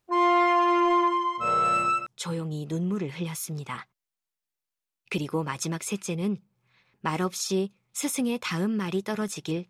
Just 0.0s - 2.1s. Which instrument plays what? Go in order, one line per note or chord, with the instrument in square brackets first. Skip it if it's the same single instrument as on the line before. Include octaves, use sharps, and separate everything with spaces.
[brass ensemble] F4 [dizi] C6
[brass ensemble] C#2 A#2 F3 [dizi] E6